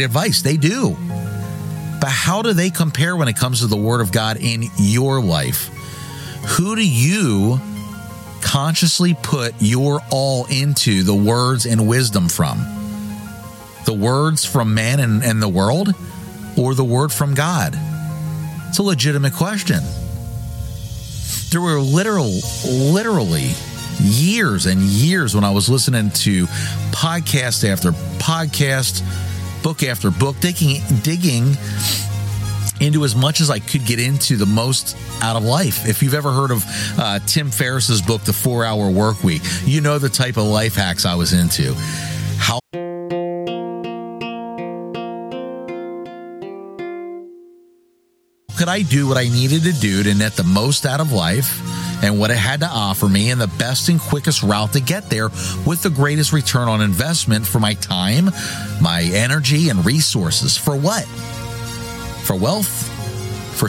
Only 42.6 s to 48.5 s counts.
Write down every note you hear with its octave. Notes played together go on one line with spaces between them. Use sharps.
F3
F3
A#3
A#3
A#3
F3
A#3
C4
F4
F4
G3
F4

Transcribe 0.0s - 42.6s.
advice. They do. But how do they compare when it comes to the Word of God in your life? Who do you consciously put your all into the words and wisdom from? The words from man and, and the world? or the word from God? It's a legitimate question. There were literal, literally years and years when I was listening to podcast after podcast, book after book, digging, digging into as much as I could get into the most out of life. If you've ever heard of uh, Tim Ferriss's book, The Four Hour Work Week, you know the type of life hacks I was into. How